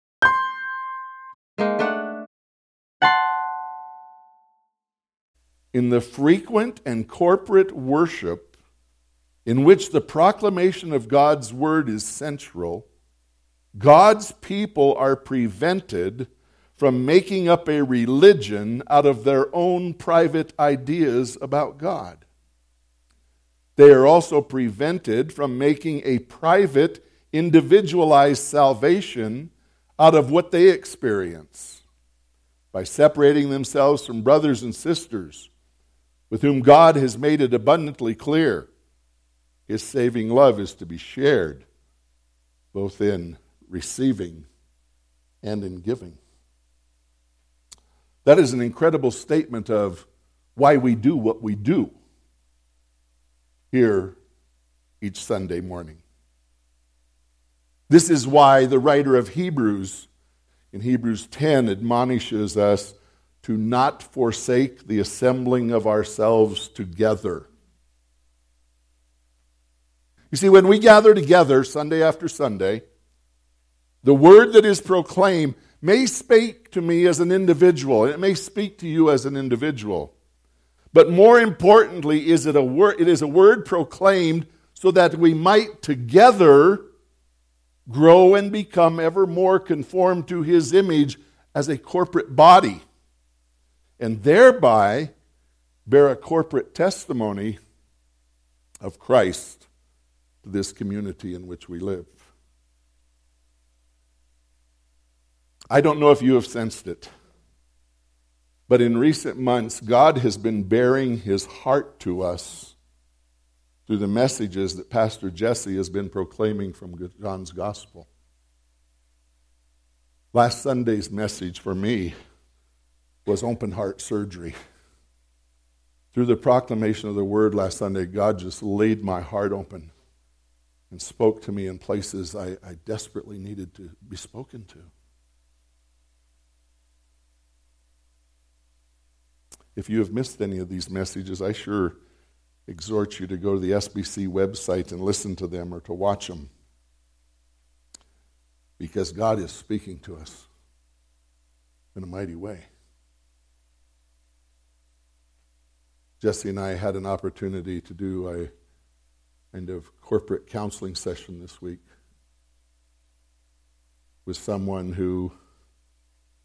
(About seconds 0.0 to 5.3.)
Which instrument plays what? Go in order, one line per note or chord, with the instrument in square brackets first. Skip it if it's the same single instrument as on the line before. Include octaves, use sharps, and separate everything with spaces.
[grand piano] C6 G6
[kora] G#3 A#3 D#4
A3 D4 F#5
[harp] F#5 A5 C6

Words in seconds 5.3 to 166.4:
in the frequent and corporate worship in which the proclamation of God's word is central, God's people are prevented from making up a religion out of their own private ideas about God. They are also prevented from making a private, individualized salvation out of what they experience by separating themselves from brothers and sisters with whom God has made it abundantly clear His saving love is to be shared, both in receiving and in giving. That is an incredible statement of why we do what we do here each Sunday morning. This is why the writer of Hebrews in Hebrews 10 admonishes us to not forsake the assembling of ourselves together. You see, when we gather together Sunday after Sunday, the word that is proclaimed may speak to me as an individual, and it may speak to you as an individual. But more importantly, is it, a word, it is a word proclaimed so that we might together grow and become ever more conformed to his image as a corporate body, and thereby bear a corporate testimony of Christ to this community in which we live. I don't know if you have sensed it, but in recent months, God has been baring his heart to us through the messages that Pastor Jesse has been proclaiming from John's Gospel. Last Sunday's message for me was open heart surgery. Through the proclamation of the word last Sunday, God just laid my heart open and spoke to me in places I, I desperately needed to be spoken to. If you have missed any of these messages, I sure exhort you to go to the SBC website and listen to them or to watch them. Because God is speaking to us in a mighty way. Jesse and I had an opportunity to do a kind of corporate counseling session this week with someone who